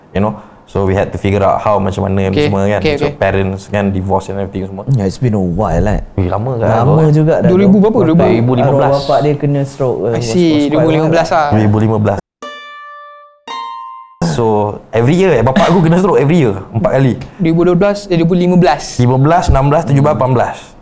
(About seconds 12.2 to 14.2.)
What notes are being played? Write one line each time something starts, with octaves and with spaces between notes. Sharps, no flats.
D5
A#5 C6